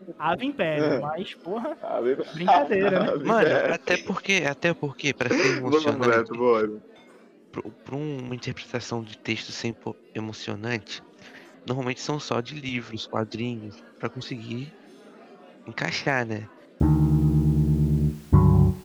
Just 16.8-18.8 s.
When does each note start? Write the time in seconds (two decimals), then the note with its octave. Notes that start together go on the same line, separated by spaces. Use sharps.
16.81 D2 D#3
18.32 C#2 G2 D3 F#3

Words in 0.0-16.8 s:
Ave Império, mas, porra, Brincadeira, né? Mano, É. até porque, até porque, pra ser emocionante, pra uma interpretação de texto sempre emocionante, normalmente são só de livros, quadrinhos, pra conseguir encaixar, né?